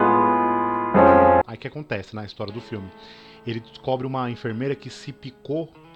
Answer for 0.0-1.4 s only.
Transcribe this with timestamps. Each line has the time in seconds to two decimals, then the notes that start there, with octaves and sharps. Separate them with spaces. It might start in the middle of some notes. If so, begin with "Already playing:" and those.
Already playing: A2 G#3 B3 F4
0.94 F2 F3 G#3 C#4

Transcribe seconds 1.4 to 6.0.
Aí que acontece na história do filme? Ele descobre uma enfermeira que se picou